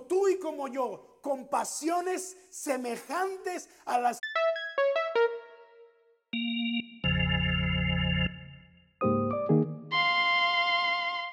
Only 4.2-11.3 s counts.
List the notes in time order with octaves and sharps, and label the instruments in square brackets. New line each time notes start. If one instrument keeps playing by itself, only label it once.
[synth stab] A6
E5
G#6
C#5
E5
A#4
[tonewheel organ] A#3
G#1 E2 C#3 F3
[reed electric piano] C#2 G#2 A#3 G4 C5 D#6
D5 D6
D#3 A#3 G#4
[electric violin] F5 C6